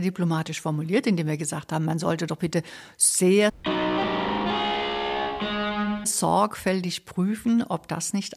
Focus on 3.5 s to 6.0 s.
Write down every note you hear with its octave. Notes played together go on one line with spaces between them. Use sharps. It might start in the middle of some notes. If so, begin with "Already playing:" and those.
F#3 D#4
G#2 G4
F4 G#4
G#3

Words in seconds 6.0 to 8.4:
sorgfältig prüfen, ob das nicht